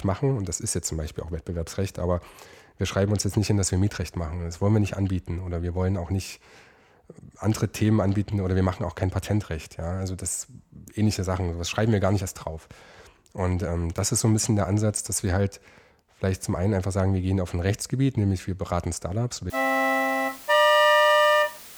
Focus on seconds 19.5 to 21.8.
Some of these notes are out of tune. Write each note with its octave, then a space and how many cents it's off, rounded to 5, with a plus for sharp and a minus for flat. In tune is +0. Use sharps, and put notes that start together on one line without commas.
C4 +30 E5 +0
D5 +35 A#5 +40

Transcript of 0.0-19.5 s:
machen. Und das ist jetzt zum Beispiel auch Wettbewerbsrecht, aber wir schreiben uns jetzt nicht hin, dass wir Mietrecht machen. Das wollen wir nicht anbieten. Oder wir wollen auch nicht andere Themen anbieten oder wir machen auch kein Patentrecht. Ja? Also das ähnliche Sachen, das schreiben wir gar nicht erst drauf. Und ähm, das ist so ein bisschen der Ansatz, dass wir halt vielleicht zum einen einfach sagen, wir gehen auf ein Rechtsgebiet, nämlich wir beraten Startups oder